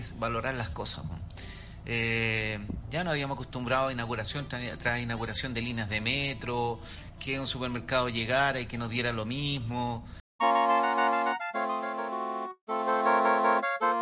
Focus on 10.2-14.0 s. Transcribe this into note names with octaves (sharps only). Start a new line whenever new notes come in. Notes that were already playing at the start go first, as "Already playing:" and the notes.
A#3 C#4 F4 A#5 C#6
A#5 C#6
A5 C6
F#5 A#5
F#5 A#5
F5 A5
F#5 A#5
F5 A5
A3 C4 F4 C#5 F5
C6 D#6
C#5 F5
A#4 C#5
F#4
A3 C4 F4 A4
A4 C5
A#4 C#5
A#4 C#5
A#4 C#5
C#5 F5
A#3 F4 A4 C5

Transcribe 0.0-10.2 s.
es valorar las cosas. Eh, ya nos habíamos acostumbrado a inauguración tra- tras inauguración de líneas de metro, que un supermercado llegara y que nos diera lo mismo,